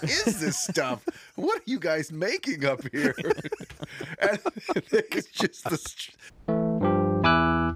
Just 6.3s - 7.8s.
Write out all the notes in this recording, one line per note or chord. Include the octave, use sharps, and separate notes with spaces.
E3 A3
G2 F3 G4
E2 E4 G#5 D6 E6 F#6